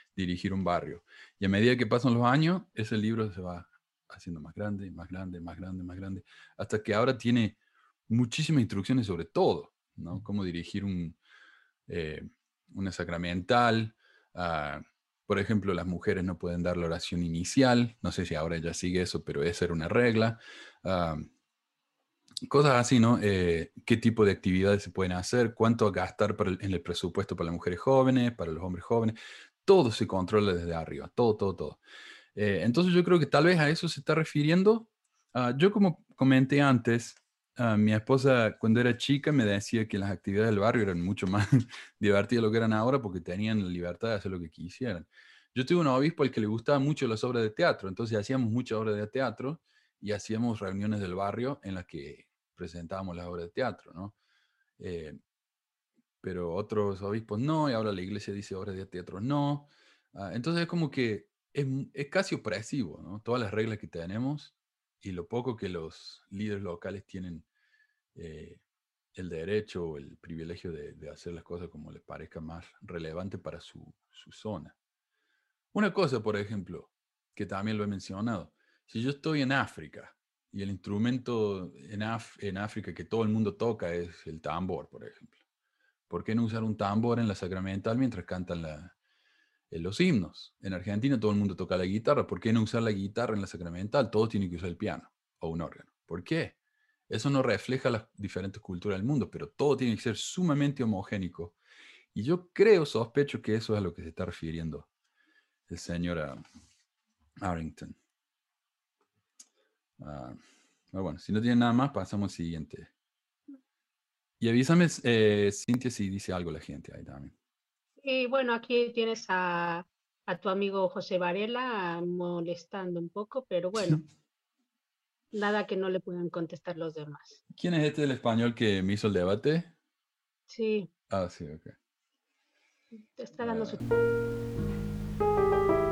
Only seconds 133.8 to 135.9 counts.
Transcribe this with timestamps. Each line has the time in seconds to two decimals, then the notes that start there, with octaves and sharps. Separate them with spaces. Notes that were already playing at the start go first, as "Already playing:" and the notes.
Already playing: A#2 A#3 C#4 E4
133.91 A#4
134.56 G1 G2 D#3 G#3
135.20 G#4
135.37 G4
135.52 G4
135.69 E4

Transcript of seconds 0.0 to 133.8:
dirigir un barrio. Y a medida que pasan los años, ese libro se va haciendo más grande, más grande, más grande, más grande, hasta que ahora tiene muchísimas instrucciones sobre todo. ¿No? Cómo dirigir eh, una sacramental. Ah, por ejemplo, las mujeres no pueden dar la oración inicial. No sé si ahora ya sigue eso, pero esa era una regla. Ah, cosas así, ¿no? Eh, ¿Qué tipo de actividades se pueden hacer? ¿Cuánto gastar en el presupuesto para las mujeres jóvenes, para los hombres jóvenes? Todo se controla desde arriba, todo, todo, todo. Eh, entonces yo creo que tal vez a eso se está refiriendo. Ah, yo como comenté antes, ah, mi esposa cuando era chica me decía que las actividades del barrio eran mucho más divertidas de lo que eran ahora porque tenían la libertad de hacer lo que quisieran. Yo tuve un obispo al que le gustaban mucho las obras de teatro, entonces hacíamos muchas obras de teatro y hacíamos reuniones del barrio en las que presentábamos las obras de teatro, ¿no? Eh, pero otros obispos no, y ahora la iglesia dice obras de teatro no. Ah, entonces es como que es, es, casi opresivo, ¿no? Todas las reglas que tenemos y lo poco que los líderes locales tienen eh, el derecho o el privilegio de, hacer las cosas como les parezca más relevante para su, zona. Una cosa, por ejemplo, que también lo he mencionado, si yo estoy en África y el instrumento en, África que todo el mundo toca es el tambor, por ejemplo, ¿por qué no usar un tambor en la sacramental mientras cantan en los himnos? En Argentina todo el mundo toca la guitarra, ¿por qué no usar la guitarra en la sacramental? Todos tienen que usar el piano o un órgano. ¿Por qué? Eso no refleja las diferentes culturas del mundo, pero todo tiene que ser sumamente homogénico. Y yo creo, sospecho que eso es a lo que se está refiriendo el señor ah, Arrington. Ah, bueno, si no tiene nada más, pasamos al siguiente. Y avísame, eh, Cintia, si dice algo la gente ahí también. Y bueno, aquí tienes a, tu amigo José Varela molestando un poco, pero bueno, nada que no le puedan contestar los demás. ¿Quién es este del español que me hizo el debate? Sí. Ah, sí, ok. Está dando su ah.